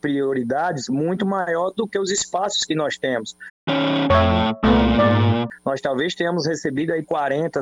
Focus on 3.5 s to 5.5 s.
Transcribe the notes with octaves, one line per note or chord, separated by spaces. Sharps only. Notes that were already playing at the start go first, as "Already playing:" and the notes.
D#3 C#4
F2 A2 C#5 E5
C2 A#2 A3 B3
G#2 D5